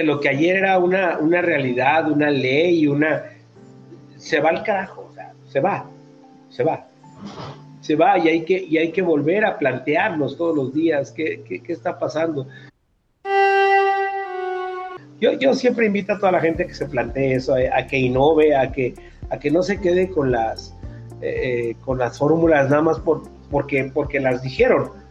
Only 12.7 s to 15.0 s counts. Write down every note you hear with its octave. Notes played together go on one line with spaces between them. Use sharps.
G4
F#4